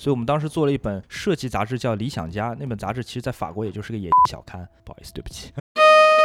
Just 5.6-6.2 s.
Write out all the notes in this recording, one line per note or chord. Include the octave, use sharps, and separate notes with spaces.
D#5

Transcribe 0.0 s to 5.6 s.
所以我们当时做了一本设计杂志，叫《理想家》。那本杂志其实在法国也就是个野小刊，不好意思，对不起。